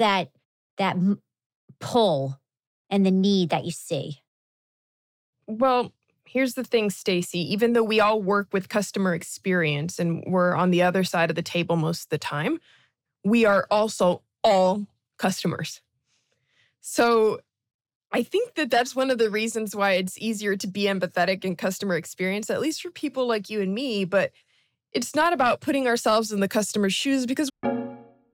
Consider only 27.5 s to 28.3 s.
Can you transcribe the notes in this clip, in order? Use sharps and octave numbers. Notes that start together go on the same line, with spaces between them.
B2 A#3 C#4